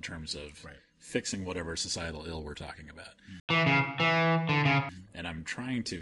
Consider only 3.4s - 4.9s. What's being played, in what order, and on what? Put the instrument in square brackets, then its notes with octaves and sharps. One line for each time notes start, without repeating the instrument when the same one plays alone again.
[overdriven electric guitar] E3
C#3
E3
D3
C#3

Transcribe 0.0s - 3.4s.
terms of Right. fixing whatever societal ill we're talking about.